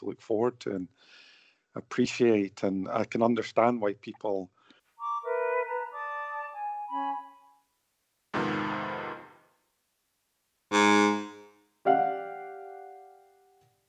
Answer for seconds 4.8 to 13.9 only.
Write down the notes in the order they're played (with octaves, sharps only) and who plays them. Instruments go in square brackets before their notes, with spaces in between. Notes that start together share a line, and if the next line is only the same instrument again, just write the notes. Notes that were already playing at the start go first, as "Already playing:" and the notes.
[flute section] A#5 C#6 D6
A#4 B4 E5
B4 A5 A#5
D5 A5 D6 D#6
G#5
C#4 G#5 B5
[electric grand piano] F2 G#2 C3 D#3 F3 B3
[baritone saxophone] G#2
[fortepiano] G4 D5 F5 F#5